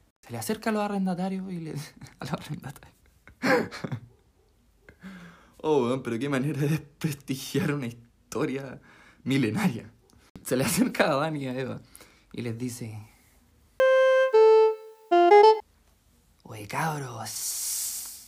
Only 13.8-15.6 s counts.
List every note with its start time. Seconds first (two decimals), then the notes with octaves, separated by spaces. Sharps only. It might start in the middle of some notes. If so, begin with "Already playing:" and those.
Already playing: C5
14.34 A4
15.12 F4
15.31 G#4
15.43 A4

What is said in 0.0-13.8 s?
Se le acerca a los arrendatarios y le. a los arrendatarios. oh, weón, pero qué manera de desprestigiar una historia milenaria. Se le acerca a Dani y a Eva y les dice: